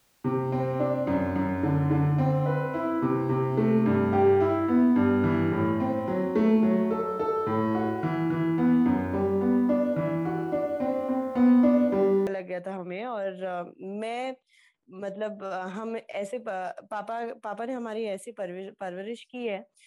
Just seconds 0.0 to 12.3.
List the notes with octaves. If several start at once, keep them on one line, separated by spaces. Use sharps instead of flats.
C3
C4
D4
F#2
F#2
D3
D3
C4
B4
E4
C3
C3
A3
G2
G4
E4
B3
G2
E3
A2
C4
F#3
A3
F#3
A4
A4
A2
F#4
E3
E3
B3
F#2
G3
B3
D4
E3
F#4
D4
C4
C4
B3
D4
G3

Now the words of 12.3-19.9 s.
लग गया था हमें। और मैं मतलब हम ऐसे पापा पापा ने हमारी ऐसी परवरिश की है